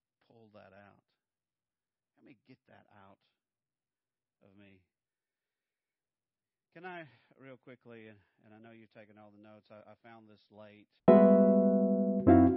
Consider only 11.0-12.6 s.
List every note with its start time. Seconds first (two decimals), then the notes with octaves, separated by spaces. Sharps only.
11.08 G3 G#3 B3 F#4 B4 E5
12.26 F#2 C4 D#4 E4 F#4 F5